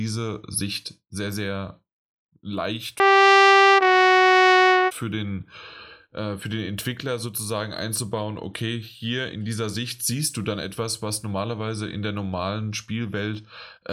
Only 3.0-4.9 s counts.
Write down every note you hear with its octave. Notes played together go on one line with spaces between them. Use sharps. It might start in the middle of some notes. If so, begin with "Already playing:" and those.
Already playing: G4
F#4